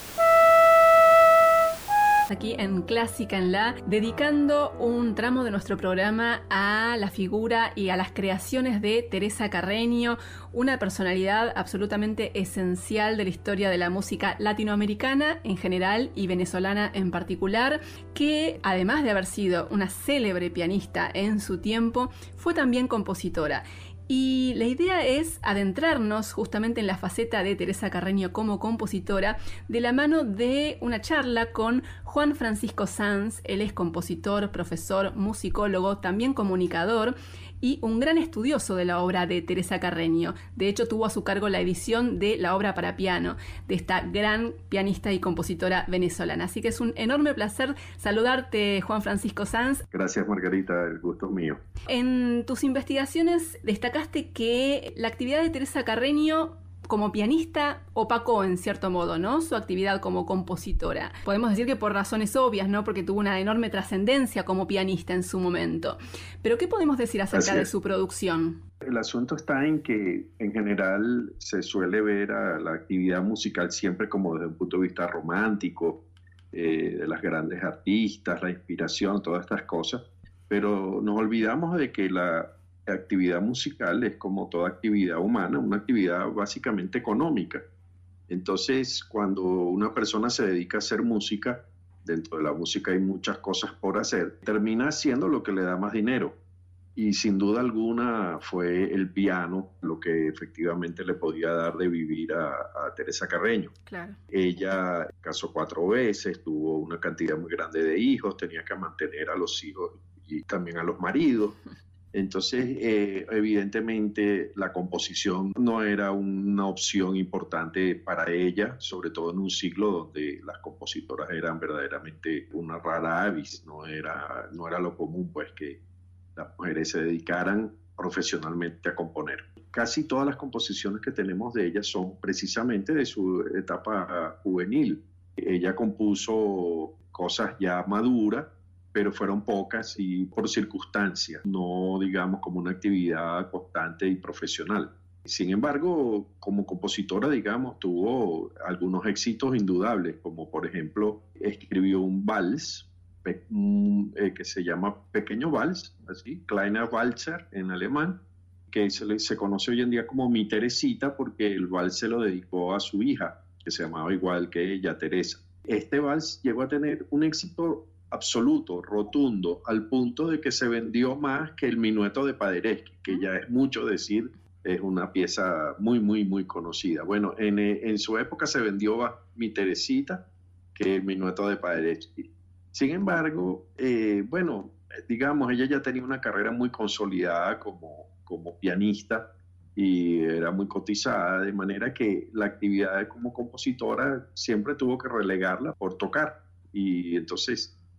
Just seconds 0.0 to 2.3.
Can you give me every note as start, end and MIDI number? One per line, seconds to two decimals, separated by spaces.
0.21 1.73 76
1.90 2.22 80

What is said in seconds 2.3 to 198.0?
Aquí en Clásica en La, dedicando un tramo de nuestro programa a la figura y a las creaciones de Teresa Carreño, una personalidad absolutamente esencial de la historia de la música latinoamericana en general y venezolana en particular, que además de haber sido una célebre pianista en su tiempo, fue también compositora. Y la idea es adentrarnos justamente en la faceta de Teresa Carreño como compositora de la mano de una charla con Juan Francisco Sanz. Él es compositor, profesor, musicólogo, también comunicador y un gran estudioso de la obra de Teresa Carreño. De hecho, tuvo a su cargo la edición de la obra para piano de esta gran pianista y compositora venezolana. Así que es un enorme placer saludarte, Juan Francisco Sanz. Gracias, Margarita, el gusto es mío. En tus investigaciones destacaste que la actividad de Teresa Carreño como pianista opacó en cierto modo, ¿no? Su actividad como compositora. Podemos decir que por razones obvias, ¿no? Porque tuvo una enorme trascendencia como pianista en su momento. Pero ¿qué podemos decir acerca de su producción? El asunto está en que en general se suele ver a la actividad musical siempre como desde un punto de vista romántico, eh, de las grandes artistas, la inspiración, todas estas cosas, pero nos olvidamos de que la actividad musical es como toda actividad humana, una actividad básicamente económica. Entonces, cuando una persona se dedica a hacer música, dentro de la música hay muchas cosas por hacer, termina haciendo lo que le da más dinero. Y sin duda alguna fue el piano lo que efectivamente le podía dar de vivir a, Teresa Carreño. Claro. Ella casó cuatro veces, tuvo una cantidad muy grande de hijos, tenía que mantener a los hijos y también a los maridos. Entonces, eh, evidentemente, la composición no era una opción importante para ella, sobre todo en un ciclo donde las compositoras eran verdaderamente una rara avis, no era, no era lo común, pues que las mujeres se dedicaran profesionalmente a componer. Casi todas las composiciones que tenemos de ella son precisamente de su etapa juvenil. Ella compuso cosas ya maduras, pero fueron pocas y por circunstancias, no digamos como una actividad constante y profesional. Sin embargo, como compositora, digamos, tuvo algunos éxitos indudables, como por ejemplo escribió un vals eh, que se llama Pequeño Vals, así, Kleiner Walzer en alemán, que se, se conoce hoy en día como Mi Teresita porque el vals se lo dedicó a su hija, que se llamaba igual que ella, Teresa. Este vals llegó a tener un éxito absoluto, rotundo, al punto de que se vendió más que el minueto de Paderewski, que ya es mucho decir, es una pieza muy, muy, muy conocida. Bueno, en, en su época se vendió más mi Teresita que el minueto de Paderewski. Sin embargo, eh, bueno, digamos, ella ya tenía una carrera muy consolidada como, como pianista y era muy cotizada, de manera que la actividad como compositora siempre tuvo que relegarla por tocar. Y entonces